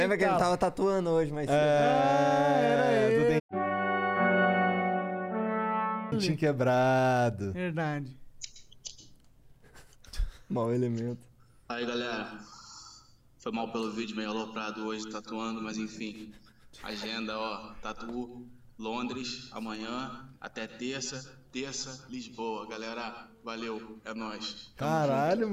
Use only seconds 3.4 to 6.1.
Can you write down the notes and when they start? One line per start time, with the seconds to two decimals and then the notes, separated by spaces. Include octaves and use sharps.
3.53 G2 G3 F#4 F#5
4.16 F#3 G3 A#3
5.31 A3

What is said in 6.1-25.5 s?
dentinho quebrado. Verdade. Mau elemento. Aí galera, foi mal pelo vídeo meio aloprado hoje tatuando, mas enfim. Agenda, ó, tatu Londres amanhã até terça, terça Lisboa. Galera, valeu, é nóis. Caralho, junto.